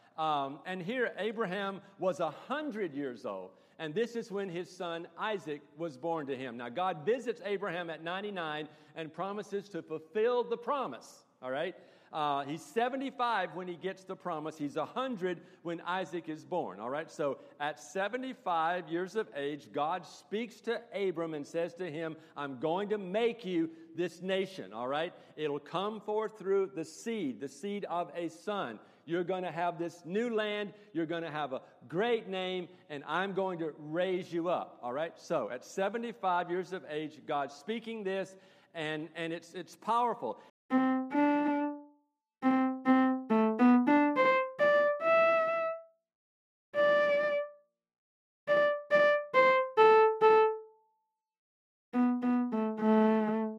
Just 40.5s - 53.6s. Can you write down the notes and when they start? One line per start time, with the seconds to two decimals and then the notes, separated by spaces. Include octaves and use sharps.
40.71 C4
41.13 D4
42.43 C4
42.86 C4
43.30 A3
43.59 B3
43.87 D4
44.17 C5
44.60 D5
45.02 E5
46.76 D5
48.48 D5
48.91 D5
49.34 C5
49.78 A4
50.22 A4
51.94 B3
52.23 B3
52.52 A3
52.80 A3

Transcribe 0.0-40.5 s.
Um, and here, Abraham was 100 years old. And this is when his son Isaac was born to him. Now, God visits Abraham at 99 and promises to fulfill the promise, all right? Uh, he's 75 when he gets the promise. He's 100 when Isaac is born. All right, so at 75 years of age, God speaks to Abram and says to him, I'm going to make you this nation. All right, it'll come forth through the seed, the seed of a son. You're going to have this new land. You're going to have a great name, and I'm going to raise you up. All right, so at 75 years of age, God's speaking this and, and it's, it's powerful.